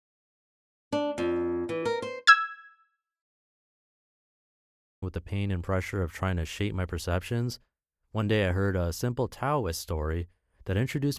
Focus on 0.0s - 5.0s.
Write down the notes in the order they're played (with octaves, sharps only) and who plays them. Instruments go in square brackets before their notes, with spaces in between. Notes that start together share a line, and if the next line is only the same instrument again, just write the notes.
[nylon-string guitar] D4
F2
E3
A#4
C5
[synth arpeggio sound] E6 G#6